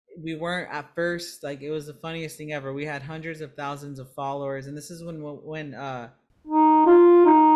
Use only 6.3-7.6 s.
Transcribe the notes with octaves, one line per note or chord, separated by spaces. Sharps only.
D#4
F4
D#4